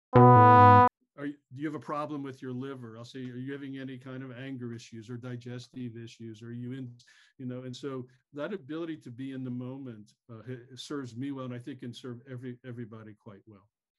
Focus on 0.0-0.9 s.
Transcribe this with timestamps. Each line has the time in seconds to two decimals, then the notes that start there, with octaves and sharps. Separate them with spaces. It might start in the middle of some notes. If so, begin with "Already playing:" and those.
0.15 B2 B3
0.36 A2
0.57 G#2